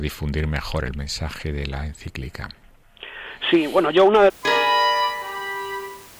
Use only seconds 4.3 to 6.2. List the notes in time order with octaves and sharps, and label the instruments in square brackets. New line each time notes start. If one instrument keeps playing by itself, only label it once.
[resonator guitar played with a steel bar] G#4 A#4 [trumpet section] D5 B5
[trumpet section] G4 B5